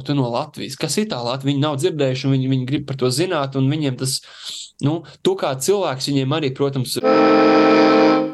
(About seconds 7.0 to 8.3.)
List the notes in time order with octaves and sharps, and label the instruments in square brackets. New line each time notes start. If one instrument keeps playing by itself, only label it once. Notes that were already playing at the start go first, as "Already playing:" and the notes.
[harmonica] D#3 A3 C4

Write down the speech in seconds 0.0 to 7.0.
tu no Latvijas. Kas ir tā Latvija? Viņi nav dzirdējuši, viņi, viņi grib par to zināt, un viņiem tas, nu, tu kā cilvēks, viņiem arī, protams,